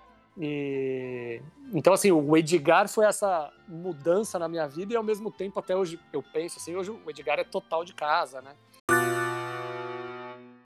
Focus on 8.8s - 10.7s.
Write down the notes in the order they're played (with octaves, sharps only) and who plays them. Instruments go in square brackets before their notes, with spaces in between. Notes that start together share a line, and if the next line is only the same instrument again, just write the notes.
[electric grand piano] B2 [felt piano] F4 [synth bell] D6 F#6 A6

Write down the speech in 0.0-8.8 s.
E então assim, o Edgar foi essa mudança na minha vida e ao mesmo tempo até hoje eu penso assim, hoje o Edgar é total de casa, né?